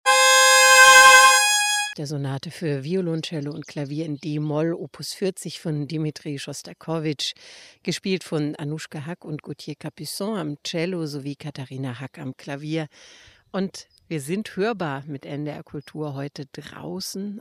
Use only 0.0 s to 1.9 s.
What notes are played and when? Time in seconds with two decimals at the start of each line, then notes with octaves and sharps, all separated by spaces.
0.07 C5 G#5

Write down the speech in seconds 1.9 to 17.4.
der Sonate für Violoncello und Klavier in D-Moll, Opus 40 von Dimitri Schostakowitsch, gespielt von Anushka Hack und Gauthier Capuçon am Cello sowie Katharina Hack am Klavier. Und wir sind hörbar mit NDR Kultur heute draußen